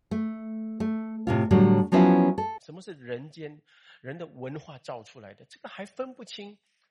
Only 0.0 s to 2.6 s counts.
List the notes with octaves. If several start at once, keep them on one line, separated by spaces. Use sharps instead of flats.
A3
A3
A2 C3 F4
A2 D3 F#3 G3
F3 F#3 B3 C#4 E4 F4
A4